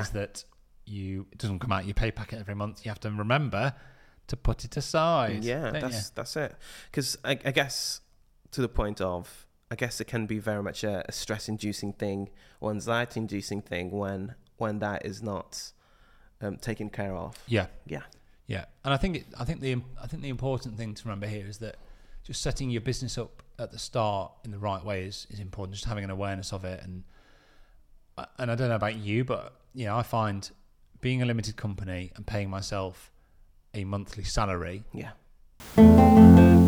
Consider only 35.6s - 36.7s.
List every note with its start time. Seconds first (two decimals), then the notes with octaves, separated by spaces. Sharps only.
35.77 E2 A3
35.98 C4
36.17 F2 A3
36.37 F3